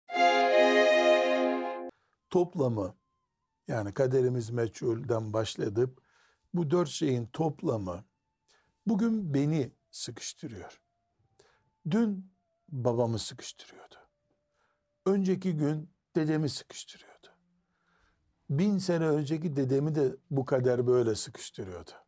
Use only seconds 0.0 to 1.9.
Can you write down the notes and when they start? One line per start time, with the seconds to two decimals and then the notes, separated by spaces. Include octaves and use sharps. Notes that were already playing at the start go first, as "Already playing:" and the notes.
0.15 C4 F4 G#4 F5
0.54 D#5
0.93 C4 F4 G#4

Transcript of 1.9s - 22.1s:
toplamı yani kaderimiz meçhulden başladıp bu dört şeyin toplamı bugün beni sıkıştırıyor. Dün babamı sıkıştırıyordu. Önceki gün dedemi sıkıştırıyordu. Bin sene önceki dedemi de bu kader böyle sıkıştırıyordu.